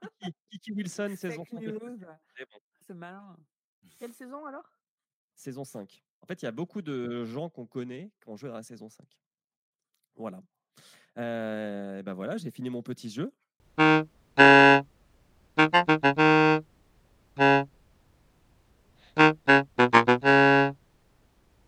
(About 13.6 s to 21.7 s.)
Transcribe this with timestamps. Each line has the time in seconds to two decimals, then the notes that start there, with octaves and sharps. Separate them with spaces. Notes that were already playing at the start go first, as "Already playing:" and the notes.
13.79 D#3
14.39 C#3
15.59 D#3
15.74 F3
15.89 D#3
16.04 C#3
16.18 D#3
17.39 C#3
19.19 D#3
19.48 C#3
19.79 B2
19.94 A#2
20.08 B2
20.24 C#3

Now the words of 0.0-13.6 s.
Kiki, Wilson, saison Fake 5. news. C'est bon. C'est malin. Quelle saison alors? Saison 5. En fait, il y a beaucoup de gens qu'on connaît qui ont joué dans la saison 5. Voilà. Euh, ben voilà, j'ai fini mon petit jeu.